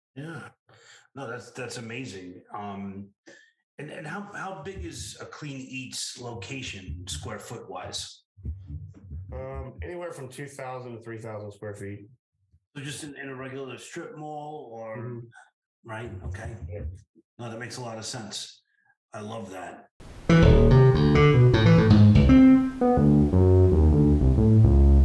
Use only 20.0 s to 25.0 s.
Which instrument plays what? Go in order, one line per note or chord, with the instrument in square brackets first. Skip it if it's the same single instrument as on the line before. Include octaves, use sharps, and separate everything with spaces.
[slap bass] E3
D#1
C3
D2
D3
B2
A2
E3
A2
G#2
C#2
C4
[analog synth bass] B3
D2
F#2
D#2
D2
C2
A2
C#2